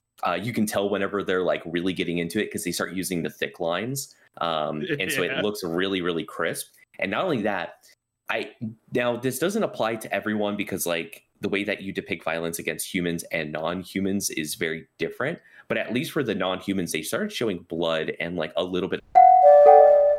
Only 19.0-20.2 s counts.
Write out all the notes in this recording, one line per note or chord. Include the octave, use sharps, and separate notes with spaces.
F5 F#5
D5
A4 F#5 G5
D#5